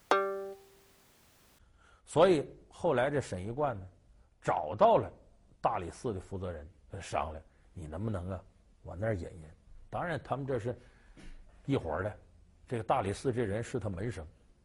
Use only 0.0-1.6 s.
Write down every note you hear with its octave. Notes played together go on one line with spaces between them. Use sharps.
G3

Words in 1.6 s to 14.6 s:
所以后来这沈一贯呢，找到了大理寺的负责人，商量你能不能啊往那儿引引。当然他们这是一伙的，这个大理寺这人是他门生，